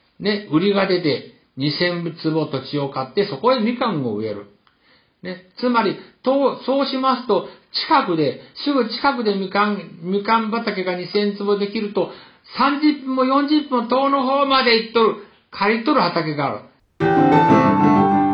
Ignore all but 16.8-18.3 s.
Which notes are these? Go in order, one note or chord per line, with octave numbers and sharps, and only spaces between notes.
E2 G4 G5
D3 C4
E2 A4 A5
C3 A3 C4
G2
D3 A3
G2 G4 G5
G3 D4